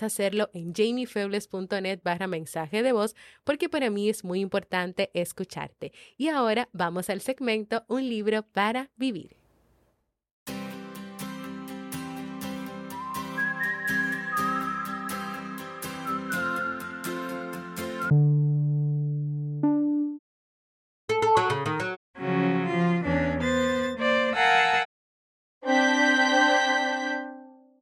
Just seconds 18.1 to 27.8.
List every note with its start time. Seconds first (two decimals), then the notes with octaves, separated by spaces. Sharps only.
18.11 D3
19.63 D4
21.09 A4
21.22 A4
21.37 F#3
21.50 C#3
21.66 D#3
21.80 F#3
22.17 C#3 F3 F#3 C#4
22.66 F3 F4
23.04 E2 E3 C#4 D4
23.39 B3 C5 A6
23.97 A#3 C5 D5
24.34 A#4 F5 F#5 G#5 A5 E6
25.65 C4 D4 G6 B6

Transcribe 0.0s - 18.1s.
hacerlo en jamiefebles.net barra mensaje de voz porque para mí es muy importante escucharte. Y ahora vamos al segmento Un libro para vivir.